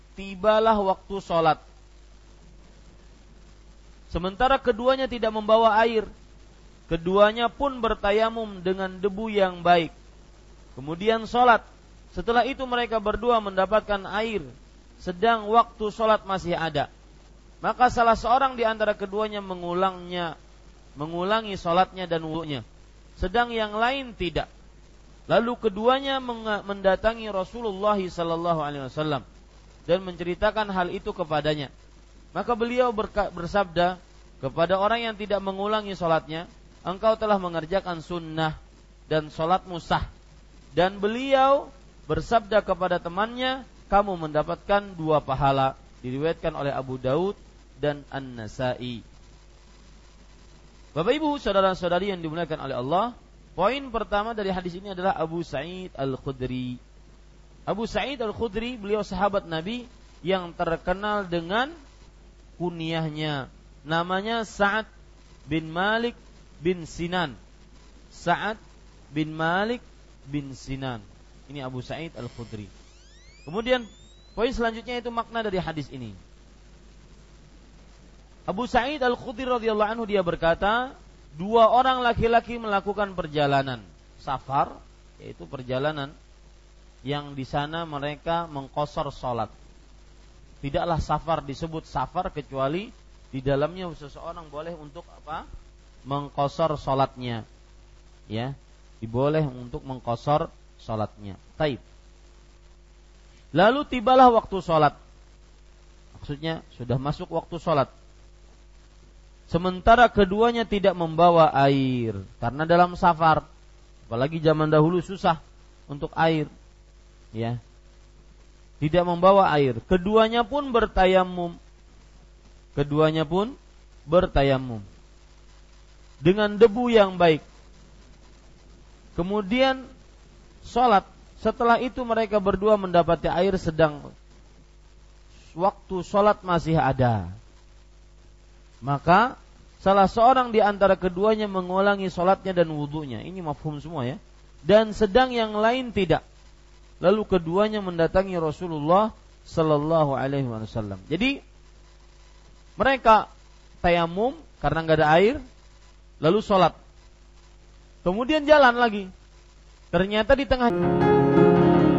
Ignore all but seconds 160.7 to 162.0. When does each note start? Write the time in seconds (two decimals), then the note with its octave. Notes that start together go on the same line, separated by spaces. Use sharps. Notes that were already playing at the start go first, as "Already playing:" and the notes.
Already playing: F3 F4
160.82 C#2
161.00 C#2 G#4
161.19 C#3
161.32 G#4
161.36 F3 F4
161.56 C#2
161.61 D#4
161.74 C#2
161.79 D#4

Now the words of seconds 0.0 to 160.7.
tibalah waktu sholat. Sementara keduanya tidak membawa air. Keduanya pun bertayamum dengan debu yang baik. Kemudian sholat. Setelah itu mereka berdua mendapatkan air. Sedang waktu sholat masih ada maka salah seorang di antara keduanya mengulangnya, mengulangi sholatnya dan wudhunya, sedang yang lain tidak. Lalu keduanya mendatangi Rasulullah Sallallahu Alaihi Wasallam dan menceritakan hal itu kepadanya. Maka beliau bersabda kepada orang yang tidak mengulangi sholatnya, engkau telah mengerjakan sunnah dan sholat musah. Dan beliau bersabda kepada temannya, kamu mendapatkan dua pahala. Diriwayatkan oleh Abu Daud dan An-Nasai. Bapak Ibu, saudara-saudari yang dimuliakan oleh Allah, poin pertama dari hadis ini adalah Abu Sa'id Al-Khudri. Abu Sa'id Al-Khudri, beliau sahabat Nabi yang terkenal dengan kunyahnya. Namanya Sa'ad bin Malik bin Sinan. Sa'ad bin Malik bin Sinan. Ini Abu Sa'id Al-Khudri. Kemudian poin selanjutnya itu makna dari hadis ini. Abu Sa'id Al-Khudri radhiyallahu anhu dia berkata, dua orang laki-laki melakukan perjalanan safar, yaitu perjalanan yang di sana mereka mengkosor sholat. Tidaklah safar disebut safar kecuali di dalamnya seseorang boleh untuk apa? Mengkosor sholatnya. Ya, diboleh untuk mengkosor sholatnya. Taib. Lalu tibalah waktu sholat. Maksudnya sudah masuk waktu sholat sementara keduanya tidak membawa air karena dalam safar apalagi zaman dahulu susah untuk air ya tidak membawa air. Keduanya pun bertayamum keduanya pun bertayamum dengan debu yang baik. Kemudian sholat. Setelah itu mereka berdua mendapati air sedang waktu sholat masih ada. Maka salah seorang di antara keduanya mengulangi sholatnya dan wudhunya. Ini mafhum semua ya. Dan sedang yang lain tidak. Lalu keduanya mendatangi Rasulullah Sallallahu Alaihi Wasallam. Jadi mereka tayamum karena nggak ada air, lalu sholat. Kemudian jalan lagi. Ternyata di tengah